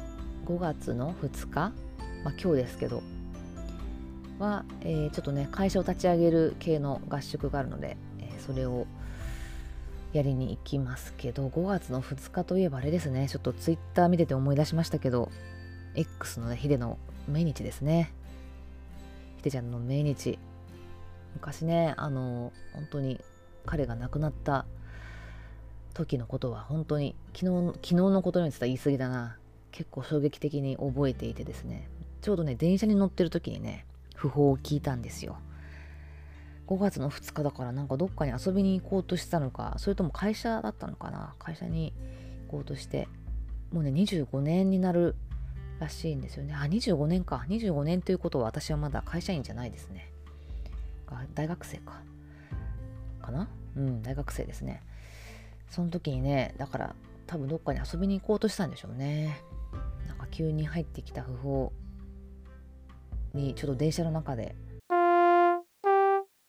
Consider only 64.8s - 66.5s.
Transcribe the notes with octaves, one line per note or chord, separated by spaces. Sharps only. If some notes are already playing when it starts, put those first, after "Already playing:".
F4
G4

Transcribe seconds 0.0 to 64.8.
5月の2日、まあ今日ですけど、は、えー、ちょっとね会社を立ち上げる系の合宿があるので、えー、それを やりに行きますけど5月の2日といえばあれですねちょっとツイッター見てて思い出しましたけど X のねヒデの命日ですね。ヒデちゃんの命日。昔ねあの本当に彼が亡くなった時のことは本当に昨日昨日のことに言ってた言い過ぎだな。結構衝撃的に覚えていてですね。ちょうどね電車に乗ってる時にね訃報を聞いたんですよ。5月の2日だからなんかどっかに遊びに行こうとしてたのか、それとも会社だったのかな。会社に行こうとして、もうね、25年になる らしいんですよね。あ、25年か。25年ということは私はまだ会社員じゃないですね。大学生かかな？うん大学生ですねその時にねだから多分どっかに遊びに行こうとしたんでしょうねなんか急に入ってきた訃報にちょっと電車の中で